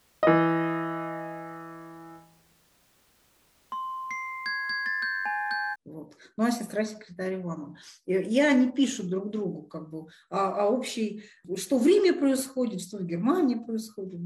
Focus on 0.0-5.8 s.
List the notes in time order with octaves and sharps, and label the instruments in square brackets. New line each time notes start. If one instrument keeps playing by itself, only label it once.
[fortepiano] E3 D#5
[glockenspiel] C6
C7
G#6
G#6
A6
G6
G#5
G6